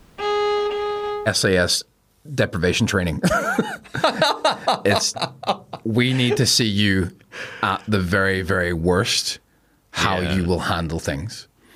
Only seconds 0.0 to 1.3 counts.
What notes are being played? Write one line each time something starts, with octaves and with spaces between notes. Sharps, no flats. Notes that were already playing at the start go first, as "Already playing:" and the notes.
G#4
G#4